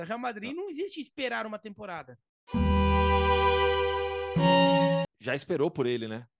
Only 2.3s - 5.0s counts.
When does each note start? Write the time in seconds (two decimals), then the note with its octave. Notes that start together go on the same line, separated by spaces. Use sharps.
2.54 D#2 G3 A#3 G4 B4
4.36 E3 F3 C#4 A#5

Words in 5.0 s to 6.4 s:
Já esperou por ele, né?